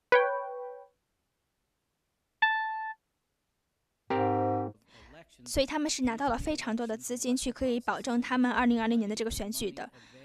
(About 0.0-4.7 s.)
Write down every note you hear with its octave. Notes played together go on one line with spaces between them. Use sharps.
B4 C#5 G5
A5
G#2 C4 G4 A#4